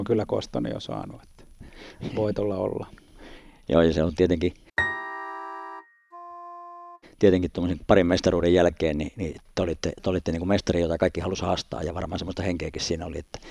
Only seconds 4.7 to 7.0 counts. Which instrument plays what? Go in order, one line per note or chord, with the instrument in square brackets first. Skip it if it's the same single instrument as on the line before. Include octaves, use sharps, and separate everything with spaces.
[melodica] E4 G4 A#5 [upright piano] A#6
[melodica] F4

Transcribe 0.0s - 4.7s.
kyllä kostoni jo saanut, että voitolla olla. Joo, ja se on tietenkin